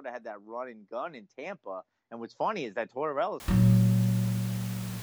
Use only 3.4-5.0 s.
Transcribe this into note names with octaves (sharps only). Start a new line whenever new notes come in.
A#2 F#3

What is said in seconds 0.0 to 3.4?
of had that run and gun in Tampa. And what's funny is that Tortorella